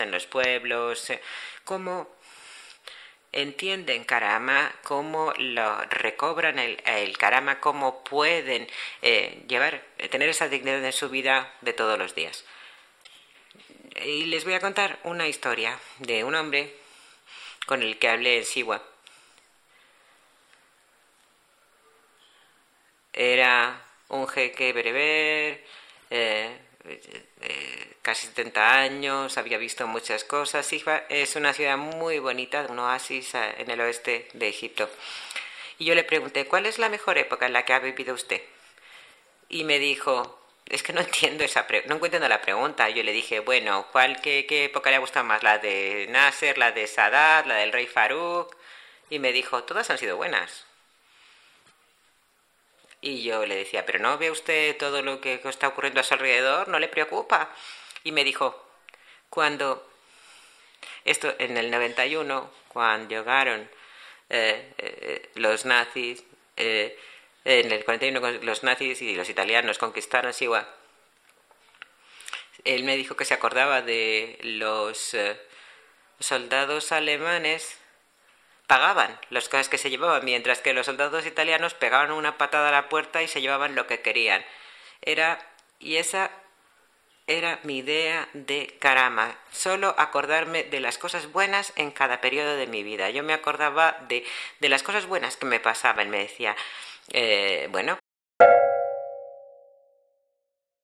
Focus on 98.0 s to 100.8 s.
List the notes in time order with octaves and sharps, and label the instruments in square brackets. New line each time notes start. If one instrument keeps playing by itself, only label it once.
[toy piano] B4 C#5 D5 F5 G5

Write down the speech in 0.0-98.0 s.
en los pueblos, eh, cómo entienden Karama, cómo lo recobran el, el Karama, cómo pueden eh, llevar, tener esa dignidad en su vida de todos los días. Y les voy a contar una historia de un hombre con el que hablé en Siwa. Era un jeque bereber, eh, eh, casi 70 años, había visto muchas cosas. Siwa es una ciudad muy bonita, un oasis eh, en el oeste de Egipto. Y yo le pregunté, ¿cuál es la mejor época en la que ha vivido usted? Y me dijo, es que no entiendo esa no entiendo la pregunta. Yo le dije, bueno, ¿cuál, qué época le ha gustado más? ¿La de Nasser, la de Sadat, la del rey Farouk? Y me dijo, todas han sido buenas. Y yo le decía, pero ¿no ve usted todo lo que está ocurriendo a su alrededor? ¿No le preocupa? Y me dijo, cuando, esto en el 91, cuando llegaron eh, eh, los nazis, eh, en el 41 con- los nazis y los italianos conquistaron Siwa, él me dijo que se acordaba de los eh, soldados alemanes pagaban las cosas que se llevaban, mientras que los soldados italianos pegaban una patada a la puerta y se llevaban lo que querían. Era y esa era mi idea de Karama, solo acordarme de las cosas buenas en cada periodo de mi vida. Yo me acordaba de, de las cosas buenas que me pasaban. Me decía, eh, bueno,